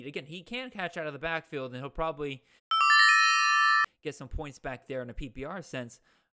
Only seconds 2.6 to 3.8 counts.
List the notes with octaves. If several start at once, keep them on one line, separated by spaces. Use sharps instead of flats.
E6
D6
A6
A#6
D#7